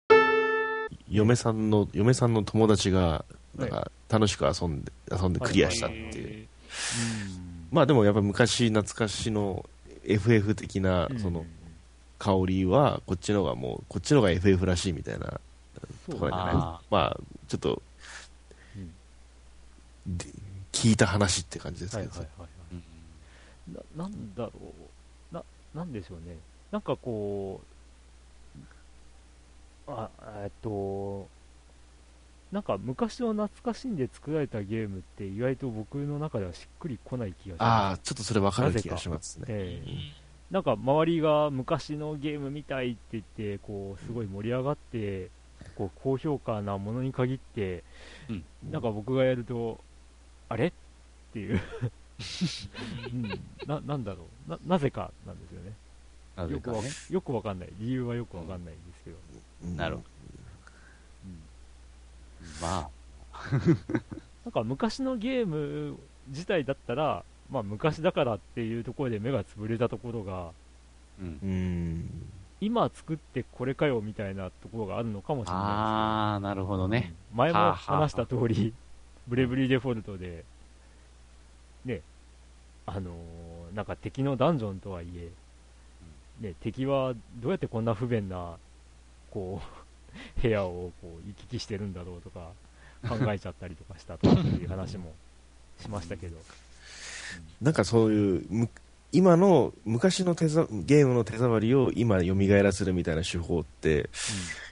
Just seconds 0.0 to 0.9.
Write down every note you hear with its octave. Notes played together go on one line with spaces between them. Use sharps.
A4